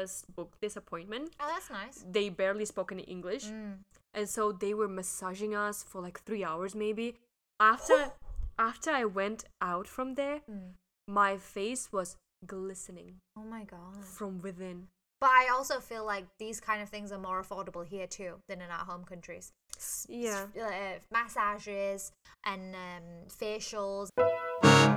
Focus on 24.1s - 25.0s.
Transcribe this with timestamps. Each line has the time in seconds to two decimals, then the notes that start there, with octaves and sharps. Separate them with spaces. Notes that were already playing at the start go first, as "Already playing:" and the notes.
24.18 B4 E5
24.63 G#2 C#3 F#3 A#4 C#5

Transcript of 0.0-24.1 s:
us book this appointment oh, that's nice. they barely spoke any english Mm. and so they were massaging us for like three hours maybe after after i went out from there Mm. my face was glistening Oh my god. from within But I also feel like these kind of things are more affordable here too than in our home countries. Yeah. uh, massages and um, facials